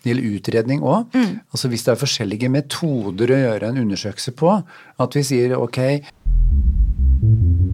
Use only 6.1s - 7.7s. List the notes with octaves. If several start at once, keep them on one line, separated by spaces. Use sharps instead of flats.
E1
C#2
A#1
G1
C2
A2
F2
F#2